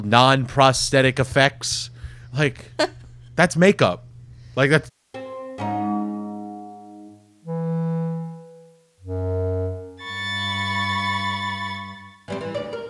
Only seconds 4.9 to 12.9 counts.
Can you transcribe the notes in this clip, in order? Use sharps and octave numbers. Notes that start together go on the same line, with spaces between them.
C4
G#2 C#4 D#4
E3
F#2
G2 B5 C#6 A6
E3 G3 C4
E3
D2 D5
A#4